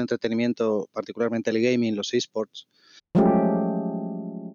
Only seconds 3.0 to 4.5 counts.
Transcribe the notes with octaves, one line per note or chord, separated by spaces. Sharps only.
F3 F#3 G#3 A3 C#4 G4